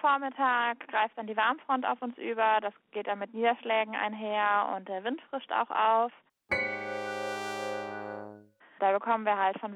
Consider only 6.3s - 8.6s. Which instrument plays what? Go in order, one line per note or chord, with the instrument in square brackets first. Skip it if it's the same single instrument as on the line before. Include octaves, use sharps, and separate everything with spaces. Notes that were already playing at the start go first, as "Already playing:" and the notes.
[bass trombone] G#2 [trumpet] G4 [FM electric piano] C5 C#5 F#6 [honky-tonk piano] B6 C#7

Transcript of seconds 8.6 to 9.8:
Da bekommen wir halt von